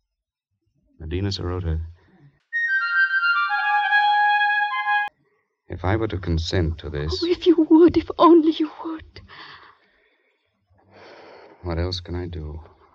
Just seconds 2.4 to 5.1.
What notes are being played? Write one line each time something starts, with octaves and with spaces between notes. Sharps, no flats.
A#6
G6
F6
G6
G6
F6
D6
G#5
G5
G#5
G5
G#5
C6
G#5